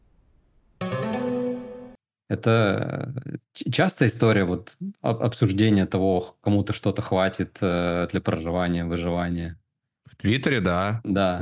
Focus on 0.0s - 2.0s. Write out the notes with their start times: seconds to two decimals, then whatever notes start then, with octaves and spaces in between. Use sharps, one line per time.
0.81 F#3
0.92 C3
1.02 A3
1.13 B3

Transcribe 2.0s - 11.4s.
это частая история вот обсуждения того, кому-то что-то хватит э, для проживания, выживания. В Твиттере, да. Да.